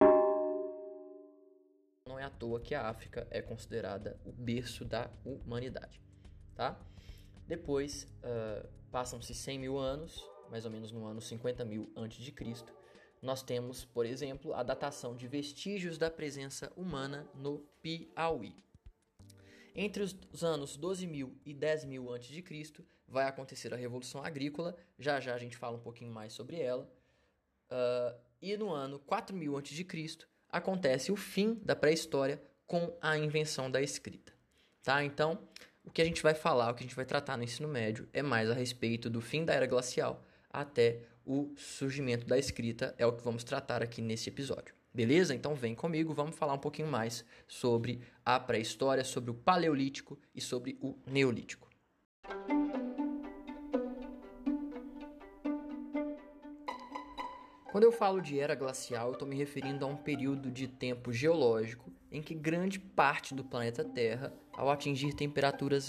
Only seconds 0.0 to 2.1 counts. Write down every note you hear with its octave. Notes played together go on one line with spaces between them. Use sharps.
D4 F#4 G4 D#5 A#5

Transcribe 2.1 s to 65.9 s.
não é à toa que a África é considerada o berço da humanidade. Tá? Depois passam-se 100 mil anos mais ou menos no ano 50 mil a.C., nós temos, por exemplo, a datação de vestígios da presença humana no Piauí. Entre os anos 12 mil e 10 mil a.C., vai acontecer a Revolução Agrícola, já já a gente fala um pouquinho mais sobre ela. Uh, e no ano 4 mil a.C., acontece o fim da pré-história com a invenção da escrita. Tá? Então, o que a gente vai falar, o que a gente vai tratar no ensino médio é mais a respeito do fim da era glacial até o surgimento da escrita, é o que vamos tratar aqui nesse episódio. Beleza? Então vem comigo, vamos falar um pouquinho mais sobre a pré-história, sobre o paleolítico e sobre o neolítico. Quando eu falo de era glacial, eu estou me referindo a um período de tempo geológico em que grande parte do planeta Terra, ao atingir temperaturas